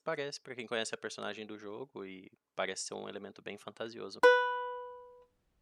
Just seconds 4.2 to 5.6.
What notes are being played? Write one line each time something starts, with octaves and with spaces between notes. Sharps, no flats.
B4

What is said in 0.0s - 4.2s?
parece, pra quem conhece a personagem do jogo, e parece ser um elemento bem fantasioso